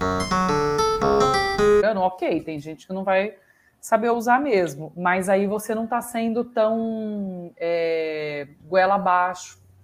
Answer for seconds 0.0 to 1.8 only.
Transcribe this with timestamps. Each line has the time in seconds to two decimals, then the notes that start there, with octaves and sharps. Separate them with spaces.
0.01 F#2
0.20 C6
0.31 F#3
0.49 D3
0.79 A4
1.02 C#2
1.21 C4
1.34 G4
1.59 G#3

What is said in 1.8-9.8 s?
ano, ok, tem gente que não vai saber usar mesmo, mas aí você não está sendo tão é, goela abaixo